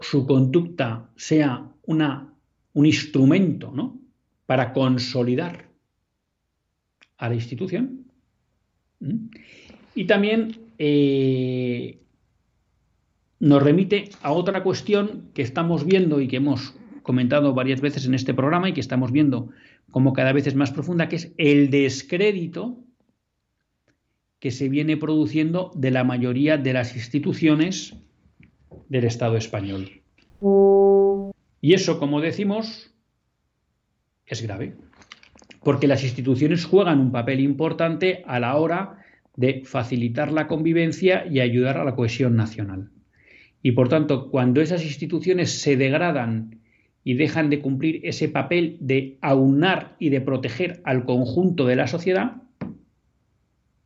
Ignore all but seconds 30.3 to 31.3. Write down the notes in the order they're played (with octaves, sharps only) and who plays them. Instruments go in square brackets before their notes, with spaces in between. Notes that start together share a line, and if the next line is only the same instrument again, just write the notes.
[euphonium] G3